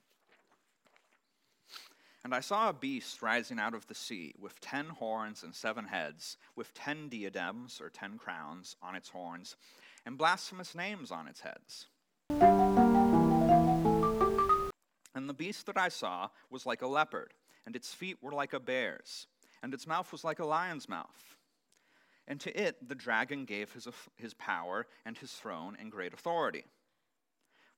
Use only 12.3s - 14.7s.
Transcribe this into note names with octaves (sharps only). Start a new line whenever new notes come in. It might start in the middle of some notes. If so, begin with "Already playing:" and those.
Already playing: D4
G3 F5
F#5
A#3 F#5
G5
E3 G#5
G5
E5
E3 F5
F#5
A3 G#5
D6
G4 D6
D6
D#6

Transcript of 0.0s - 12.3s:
And I saw a beast rising out of the sea, with ten horns and seven heads, with ten diadems, or ten crowns, on its horns, and blasphemous names on its heads.